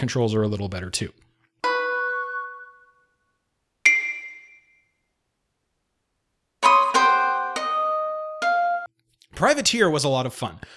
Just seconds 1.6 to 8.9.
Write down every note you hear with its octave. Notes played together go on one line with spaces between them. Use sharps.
B4 C#6 F#6
C7 D7
C#5 B5 C6 D#6
G4 C5 F#5 G5
D#5
F5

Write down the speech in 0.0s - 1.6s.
controls are a little better too.